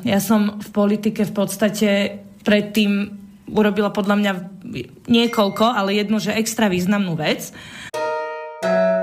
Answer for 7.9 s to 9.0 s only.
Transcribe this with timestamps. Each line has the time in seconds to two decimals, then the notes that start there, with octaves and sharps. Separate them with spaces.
7.94 A#4 D#5
8.63 F#3 E5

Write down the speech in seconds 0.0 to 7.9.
Ja som v politike v podstate predtým urobila podľa mňa niekoľko, ale jednu, že extra významnú vec.